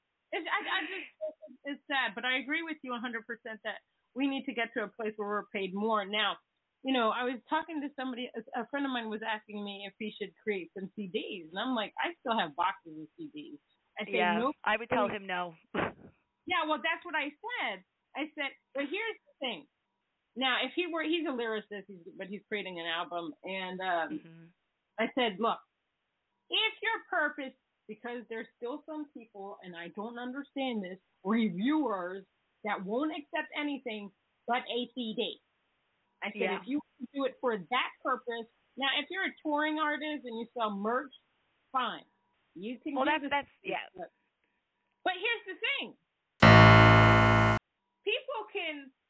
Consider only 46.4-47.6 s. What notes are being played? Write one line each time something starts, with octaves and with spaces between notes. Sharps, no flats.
A1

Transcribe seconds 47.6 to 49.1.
people can